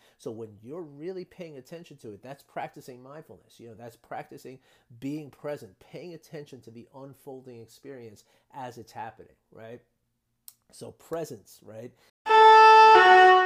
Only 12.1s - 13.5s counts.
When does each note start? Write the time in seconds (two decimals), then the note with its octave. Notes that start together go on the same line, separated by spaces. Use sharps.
12.28 A4
12.95 F#4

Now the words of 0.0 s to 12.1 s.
So when you're really paying attention to it, that's practicing mindfulness. You know, that's practicing being present, paying attention to the unfolding experience as it's happening, right? So presence, right?